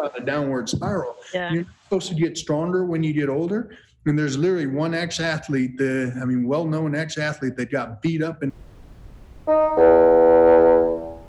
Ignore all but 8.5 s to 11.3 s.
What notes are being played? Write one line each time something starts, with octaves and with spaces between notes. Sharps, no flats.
D#4
E2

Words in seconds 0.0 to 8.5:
on a downward spiral. Yeah. You're supposed to get stronger when you get older. And there's literally one ex-athlete, the I mean, well-known ex-athlete that got beat up in